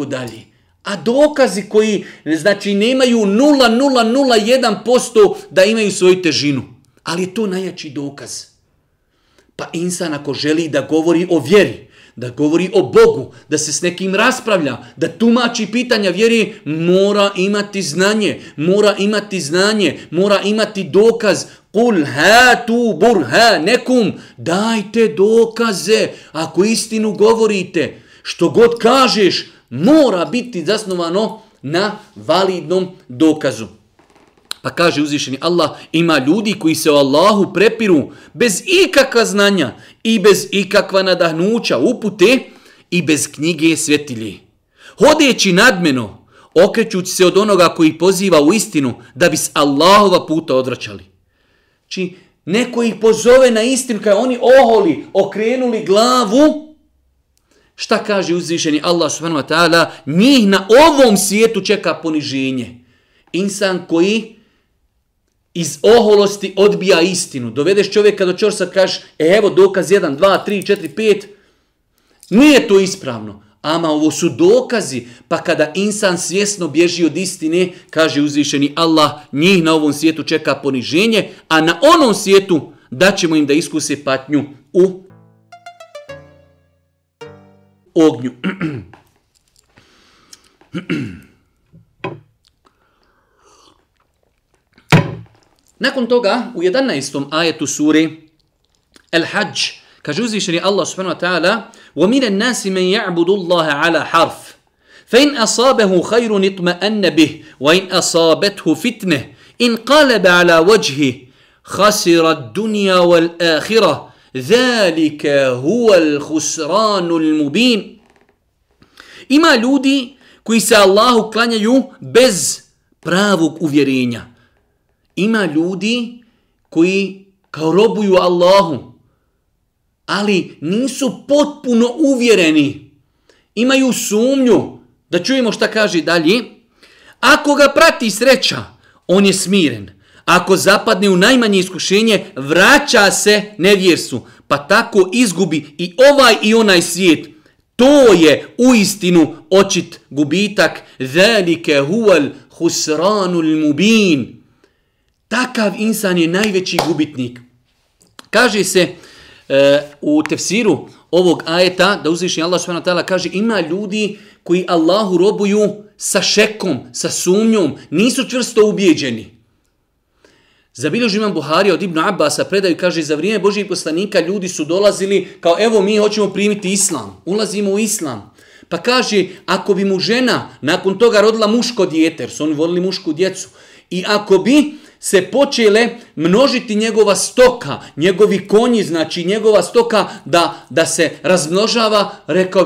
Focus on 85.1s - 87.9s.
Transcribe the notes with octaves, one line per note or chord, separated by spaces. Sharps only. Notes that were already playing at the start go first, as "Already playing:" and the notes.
Already playing: A2 E3
F5
F5
E5
D5
F2 D3 C#5
G2 D3 A#4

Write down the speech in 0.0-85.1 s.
dalje. A dokazi koji znači nemaju 0,001% da imaju svoju težinu. Ali je to najjači dokaz. Pa insan ako želi da govori o vjeri, da govori o Bogu, da se s nekim raspravlja, da tumači pitanja vjeri, mora imati znanje, mora imati znanje, mora imati dokaz. Kul ha tu bur ha nekum, dajte dokaze, ako istinu govorite, što god kažeš, mora biti zasnovano na validnom dokazu. Pa kaže uzvišeni Allah, ima ljudi koji se o Allahu prepiru bez ikakva znanja i bez ikakva nadahnuća upute i bez knjige svjetilje. Hodeći nadmeno, okrećući se od onoga koji poziva u istinu da bi s Allahova puta odvraćali. Či neko ih pozove na istinu kada oni oholi, okrenuli glavu, šta kaže uzvišeni Allah subhanahu wa ta'ala, njih na ovom svijetu čeka poniženje. Insan koji iz oholosti odbija istinu. Dovedeš čovjeka do čorsa, kažeš, e, evo dokaz 1, 2, 3, 4, 5. Nije to ispravno. Ama ovo su dokazi, pa kada insan svjesno bježi od istine, kaže uzvišeni Allah, njih na ovom svijetu čeka poniženje, a na onom svijetu daćemo im da iskuse patnju u